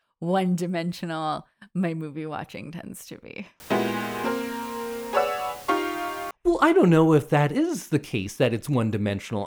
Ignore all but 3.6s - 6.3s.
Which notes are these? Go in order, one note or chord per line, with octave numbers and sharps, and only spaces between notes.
A#2 G#3 B3 E4 G4
A#3 C4 A#4
G#4 B4 C#5 D5 F#5 E6
D#4 F4 G4 F5 C#6